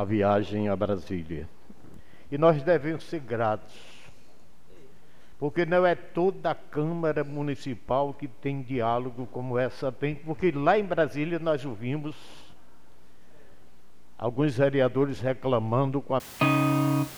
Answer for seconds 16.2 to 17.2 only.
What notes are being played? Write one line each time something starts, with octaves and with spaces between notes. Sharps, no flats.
C#3 D#4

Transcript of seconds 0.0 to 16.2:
viagem a Brasília. E nós devemos ser gratos, porque não é toda a Câmara Municipal que tem diálogo como essa tem, porque lá em Brasília nós ouvimos alguns vereadores reclamando com a